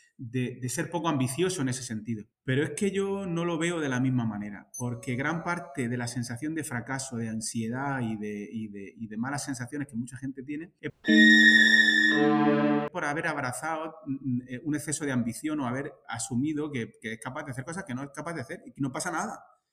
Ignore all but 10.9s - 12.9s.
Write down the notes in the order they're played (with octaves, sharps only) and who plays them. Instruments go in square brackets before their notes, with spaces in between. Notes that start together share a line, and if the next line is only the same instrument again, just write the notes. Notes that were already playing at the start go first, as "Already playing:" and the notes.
[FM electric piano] A3 D#4 [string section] A6 A#6
[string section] D3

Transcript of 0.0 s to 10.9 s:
de, ser poco ambicioso en ese sentido. Pero es que yo no lo veo de la misma manera, porque gran parte de la sensación de fracaso, de ansiedad y de, malas sensaciones que mucha gente tiene es